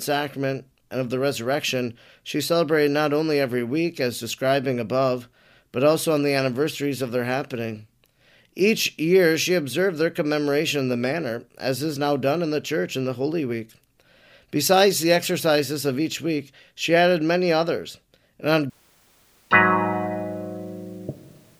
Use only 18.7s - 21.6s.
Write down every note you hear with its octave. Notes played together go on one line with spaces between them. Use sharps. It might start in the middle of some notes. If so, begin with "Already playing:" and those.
G#2 F#3 B4 A#5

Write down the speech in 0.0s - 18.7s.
Sacrament, and of the resurrection, she celebrated not only every week, as describing above, but also on the anniversaries of their happening. Each year she observed their commemoration in the manner, as is now done in the Church in the Holy Week. Besides the exercises of each week, she added many others, and on